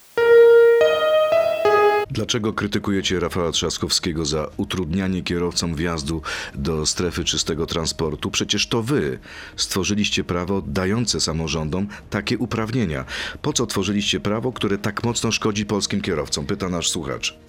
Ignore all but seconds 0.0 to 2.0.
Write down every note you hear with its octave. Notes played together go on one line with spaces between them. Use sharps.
A#4
D#5
E5
G#4